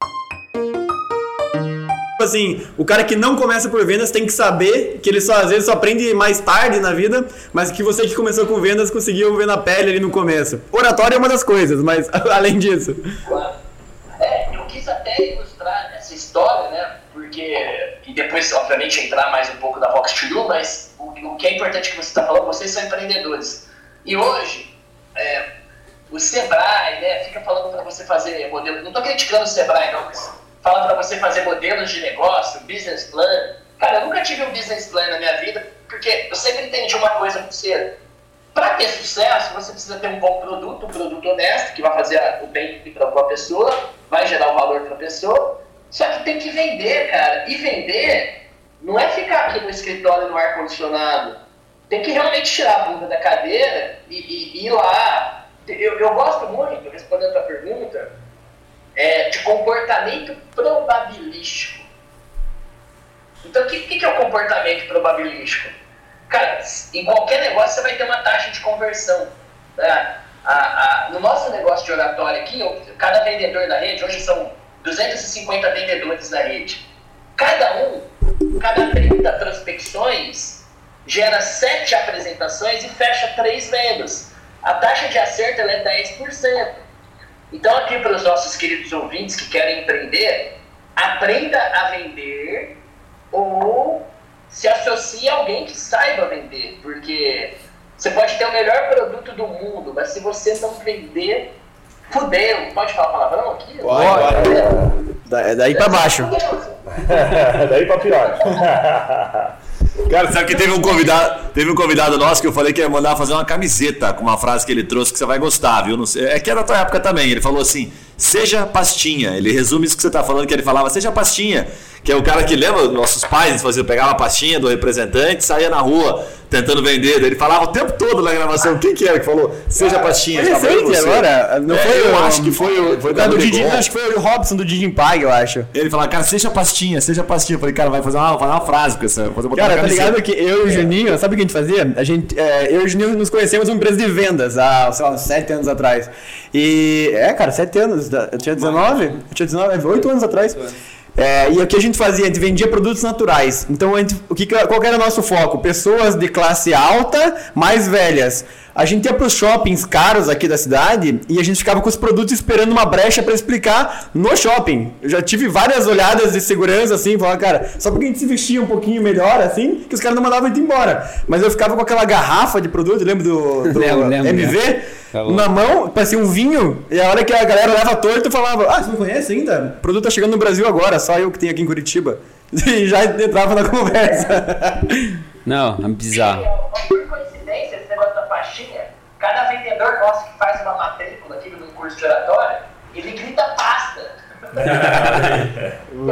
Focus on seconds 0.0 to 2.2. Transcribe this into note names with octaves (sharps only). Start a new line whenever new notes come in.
C6
D#7
A#3
F4
D#6
A#4
D5
D#3
G5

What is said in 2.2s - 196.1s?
assim, o cara que não começa por vendas tem que saber que ele só, às vezes, só aprende mais tarde na vida, mas que você que começou com vendas conseguiu ver na pele ali no começo. Oratório é uma das coisas, mas além disso. É, eu quis até ilustrar essa história, né? Porque. E depois, obviamente, entrar mais um pouco da Fox to You, mas o, o que é importante que você está falando, vocês são empreendedores. E hoje, é, o Sebrae, né, fica falando para você fazer modelo. Não estou criticando o Sebrae, não, mas fala para você fazer modelos de negócio, business plan. Cara, eu nunca tive um business plan na minha vida, porque eu sempre entendi uma coisa muito cedo. Para ter sucesso, você precisa ter um bom produto, um produto honesto, que vai fazer o bem para a pessoa, vai gerar o valor para a pessoa. Só que tem que vender, cara. E vender não é ficar aqui no escritório no ar-condicionado. Tem que realmente tirar a bunda da cadeira e, e- e ir lá. Eu, eu gosto muito, respondendo a pergunta, é, de comportamento probabilístico. Então, o que, que é o comportamento probabilístico? Cara, em qualquer negócio você vai ter uma taxa de conversão. né? A- a- no nosso negócio de oratório aqui, cada vendedor da rede, hoje são 250 vendedores na rede. Cada um, cada 30 prospecções, gera 7 apresentações e fecha 3 vendas. A taxa de acerto ela é 10%. Então, aqui para os nossos queridos ouvintes que querem empreender, aprenda a vender ou se associe a alguém que saiba vender, porque você pode ter o melhor produto do mundo, mas se você não vender, fudeu. Pode falar palavrão aqui? Pode. Da- é daí pra baixo. Daí pra pior. Cara, sabe que teve um convidado, teve um convidado nosso que eu falei que ia mandar fazer uma camiseta com uma frase que ele trouxe que você vai gostar, viu? Não sei, é que é da tua época também. Ele falou assim: seja pastinha. Ele resume isso que você tá falando, que ele falava, seja pastinha. Que é o cara que lembra, nossos pais, faziam, pegava a pastinha do representante, saía na rua tentando vender. Ele falava o tempo todo na gravação. Quem que era que falou? Seja pastinha. Vendo recente você? agora. Não É, foi eu o- acho que foi. Foi do Didi, acho que foi o Robson do Didi Pag, eu acho. Ele falava, cara, seja pastinha, seja pastinha. Eu falei, cara, vai fazer uma, fazer uma frase com essa. Fazer Cara, tá ligado que eu e o Juninho, sabe o que a gente fazia? A gente, é, eu e o Juninho nos conhecemos numa empresa de vendas há, sei lá, 7 anos atrás. E, é, cara, 7 anos. Eu tinha 19? Eu tinha 19, 8 anos atrás. É, e o que a gente fazia? A gente vendia produtos naturais. Então, gente, o que, qual era o nosso foco? Pessoas de classe alta, mais velhas. A gente ia para os shoppings caros aqui da cidade e a gente ficava com os produtos esperando uma brecha para explicar no shopping. Eu já tive várias olhadas de segurança assim, falava, cara, só porque a gente se vestia um pouquinho melhor assim, que os caras não mandavam a gente embora. Mas eu ficava com aquela garrafa de produto, lembra do, do Lembro, lembro, MV? Tá na mão, parecia um vinho, e a hora que a galera olhava torto, eu falava, ah, você não conhece ainda? O produto tá chegando no Brasil agora, só eu que tenho aqui em Curitiba. E já entrava na conversa. Não, é bizarro. Por coincidência, esse negócio da pastinha, cada vendedor nosso que faz uma matrícula aqui num curso de oratória, ele grita pasta. e